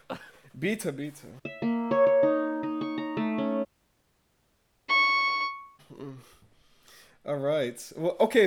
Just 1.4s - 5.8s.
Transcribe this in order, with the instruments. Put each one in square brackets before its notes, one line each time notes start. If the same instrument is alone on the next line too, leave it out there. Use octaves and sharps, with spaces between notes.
[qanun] E5
A#3
C#5
C#5
D#4
D#4
C#6
A#5
A3
C#4
[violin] C#6